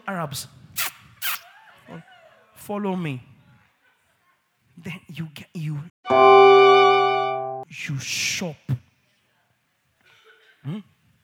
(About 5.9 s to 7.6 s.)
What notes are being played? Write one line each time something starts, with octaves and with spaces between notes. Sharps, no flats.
C3 F#5 D6